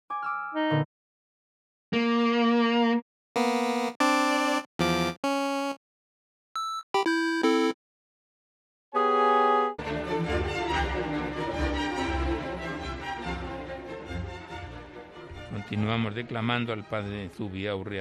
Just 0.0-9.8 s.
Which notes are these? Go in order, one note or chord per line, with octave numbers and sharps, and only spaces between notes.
G#5 D6
D6 E6 F6
D#4
A#2 D3 B3
A#3
A#3 B3
C4 D4 D5
E2 F3 D6
C#4
E6
G4 G5 B5
E4 G6
C4 E4 A4
B3 G4 G#4 C#5 G#5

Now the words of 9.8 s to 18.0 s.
Continuamos declamando al padre Zubiaurre